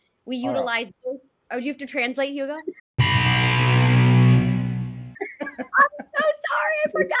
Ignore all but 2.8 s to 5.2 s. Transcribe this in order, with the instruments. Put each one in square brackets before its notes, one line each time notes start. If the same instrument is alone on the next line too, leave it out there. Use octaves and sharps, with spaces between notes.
[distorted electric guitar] B1 B5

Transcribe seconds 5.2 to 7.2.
I'm so sorry, I forgot.